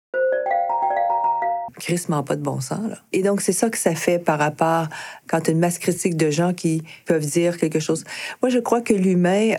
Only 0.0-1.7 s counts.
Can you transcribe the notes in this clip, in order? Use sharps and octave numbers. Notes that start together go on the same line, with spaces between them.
C5
D5
G5
F5
A#5
G5
D5
F5
A#5
A#5
F5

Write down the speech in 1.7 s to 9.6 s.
crissement pas de bon sens. Là. Et donc, c'est ça que ça fait par rapport quand une masse critique de gens qui peuvent dire quelque chose. Moi, je crois que l'humain,